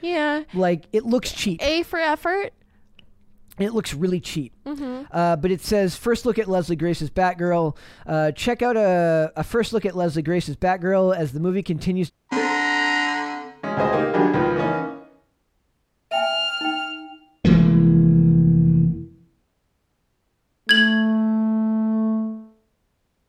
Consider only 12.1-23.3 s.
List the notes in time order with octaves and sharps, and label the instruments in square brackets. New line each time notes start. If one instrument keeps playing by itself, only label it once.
[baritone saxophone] D3 [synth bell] C4 A4 [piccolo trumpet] A#5
[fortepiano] G#3 C#4
C#2 G#4 C5 D#5
A#3 D#4 G4
D3 D#3 F#3 G3 D4 G#4
C#2 D#3 F3 B4
E3 A#3 B3 C#4 D#4
[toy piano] E5 G5 G#5 [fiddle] F6
[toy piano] D#4 G5
[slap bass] F1 E3 G#3 A#3
[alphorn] A3 [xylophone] G#6 F#7